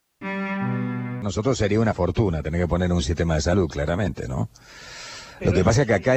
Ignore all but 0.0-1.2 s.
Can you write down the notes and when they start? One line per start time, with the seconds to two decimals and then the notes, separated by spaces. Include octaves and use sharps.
0.22 G3
0.61 B2